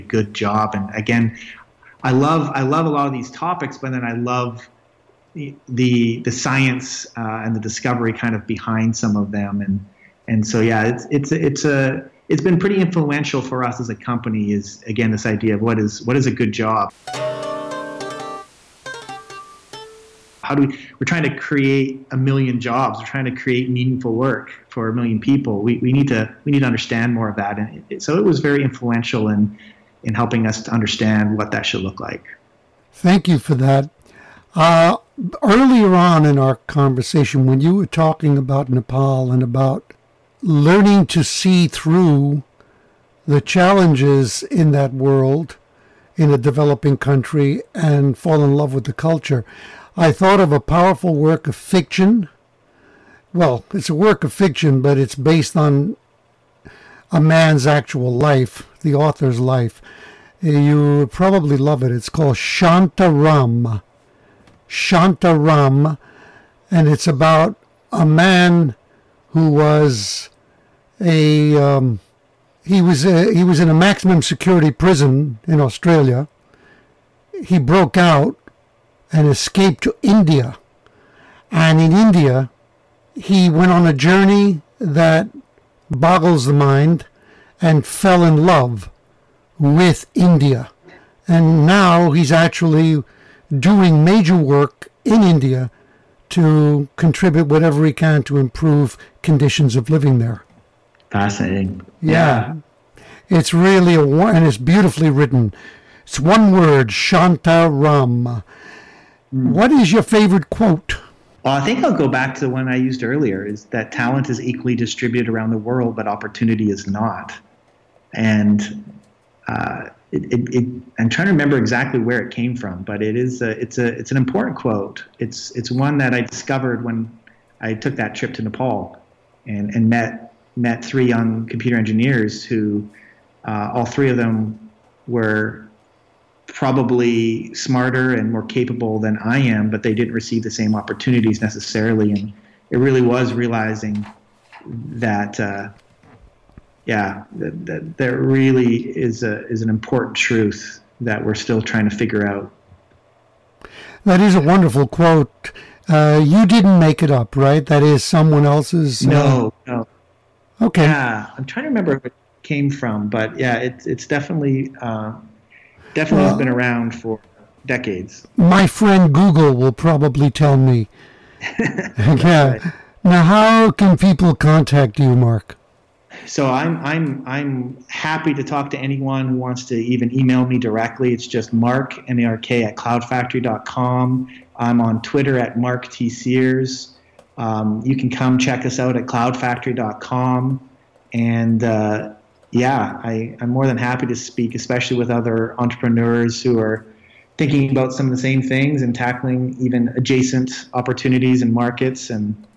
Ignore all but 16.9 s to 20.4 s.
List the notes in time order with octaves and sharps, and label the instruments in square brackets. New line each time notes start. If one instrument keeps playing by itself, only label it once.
[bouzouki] F#5
C3 D#3 A3 D4 D#5
D5
C5
G4
A4
G4
C5
A#4
A4
G4
G4
A4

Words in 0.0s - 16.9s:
good job and again i love i love a lot of these topics but then i love the the, science uh, and the discovery kind of behind some of them. And and so yeah it's it's it's a it's been pretty influential for us as a company is again this idea of what is what is a good job?